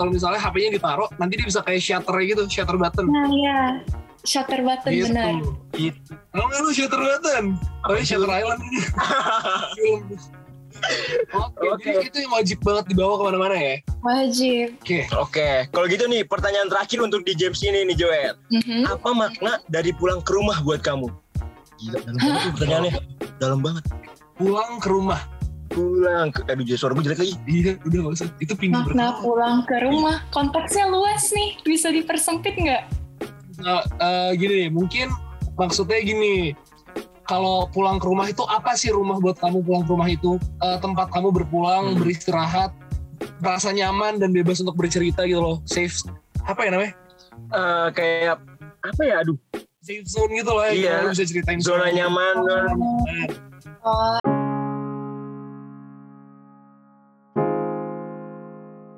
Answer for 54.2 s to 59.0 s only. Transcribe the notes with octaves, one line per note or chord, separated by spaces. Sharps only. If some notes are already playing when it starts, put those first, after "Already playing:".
C#3 G#3 C#4 G#4
D#3 G#3 C4 F4 G#4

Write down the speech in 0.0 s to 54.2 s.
kalau misalnya HP-nya ditaruh, nanti dia bisa kayak shutter gitu, shutter button. Nah ya, shutter button Gitu. benar. Gitu. Nggak lu shutter button? Oh ini shutter island ini. Oke, Oke. jadi itu yang wajib banget dibawa ke mana-mana ya. Wajib. Oke. Oke, kalau gitu nih pertanyaan terakhir untuk di James ini nih Joel. Mhm. Apa makna dari pulang ke rumah buat kamu? Gila, dalam banget tuh pertanyaannya. Dalam banget. Pulang ke rumah. Pulang ke, aduh jadi suara gue jelek lagi. Iya, udah gak usah. Itu pindah Makna pulang ke rumah, konteksnya luas nih, bisa dipersempit nggak? Nah, eh, gini nih, mungkin maksudnya gini. Kalau pulang ke rumah itu apa sih rumah buat kamu pulang ke rumah itu? Eh, tempat kamu berpulang, Hmm. beristirahat, merasa nyaman dan bebas untuk bercerita gitu loh. Safe, apa ya namanya? Eh, kayak apa ya? Aduh, Safe zone gitu loh ya. Iya. Kamu bisa ceritain zona semua. nyaman. Oh,